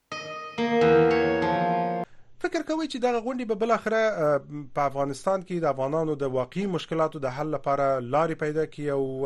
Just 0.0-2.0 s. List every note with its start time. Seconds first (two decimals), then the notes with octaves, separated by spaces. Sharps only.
0.12 D#5
0.58 A#3
0.81 E2
1.11 C#5
1.42 F3